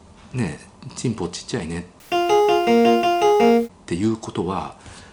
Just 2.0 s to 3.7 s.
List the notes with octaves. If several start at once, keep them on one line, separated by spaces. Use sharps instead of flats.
F4
G#4
F4
A#3
F4
F4
G#4
A#3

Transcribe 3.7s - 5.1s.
ていうことは